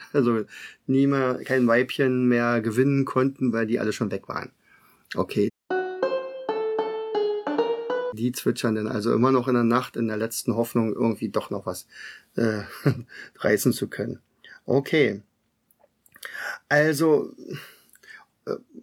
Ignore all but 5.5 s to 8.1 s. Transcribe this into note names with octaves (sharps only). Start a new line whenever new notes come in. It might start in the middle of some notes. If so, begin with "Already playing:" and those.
F#4
C5
A4
A4
G#4
D4
A#4
B4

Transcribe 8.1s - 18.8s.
die zwitschern dann also immer noch in der Nacht in der letzten Hoffnung, irgendwie doch noch was äh, reißen zu können. Okay. Also, äh,